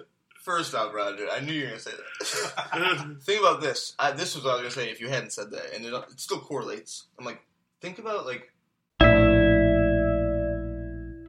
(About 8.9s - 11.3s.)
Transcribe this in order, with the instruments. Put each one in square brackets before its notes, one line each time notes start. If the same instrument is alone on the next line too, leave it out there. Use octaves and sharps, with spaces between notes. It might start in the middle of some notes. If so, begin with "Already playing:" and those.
[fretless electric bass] A#1 A2 [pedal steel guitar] E4 E5 [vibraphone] D5